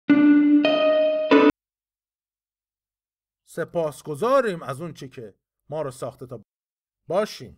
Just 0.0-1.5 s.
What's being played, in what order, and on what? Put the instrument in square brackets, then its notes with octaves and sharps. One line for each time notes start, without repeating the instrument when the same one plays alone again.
[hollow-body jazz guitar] D4
D#5
D4 D#4 A4 B4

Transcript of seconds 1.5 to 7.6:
سپاسگزاریم از اون چه که ما رو ساخته تا باشیم.